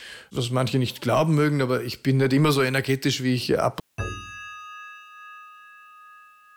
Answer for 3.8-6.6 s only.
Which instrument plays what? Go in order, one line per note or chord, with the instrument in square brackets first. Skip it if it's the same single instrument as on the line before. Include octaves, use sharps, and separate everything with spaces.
[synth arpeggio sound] G#1 F#2 A2 [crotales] D#6 G#6 E7